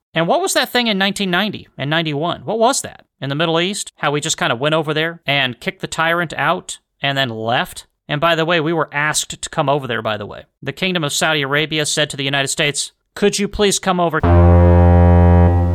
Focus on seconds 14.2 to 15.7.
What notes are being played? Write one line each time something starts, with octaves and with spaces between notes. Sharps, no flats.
F2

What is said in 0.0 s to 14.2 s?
And what was that thing in 1990 and 91? What was that? In the Middle East? How we just kind of went over there and kicked the tyrant out and then left? And by the way, we were asked to come over there, by the way. The Kingdom of Saudi Arabia said to the United States, Could you please come over